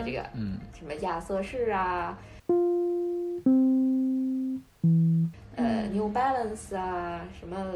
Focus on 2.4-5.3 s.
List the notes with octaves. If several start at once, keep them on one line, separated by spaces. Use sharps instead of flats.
F4
C4
E3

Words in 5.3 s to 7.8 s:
呃，New Balance 啊，什么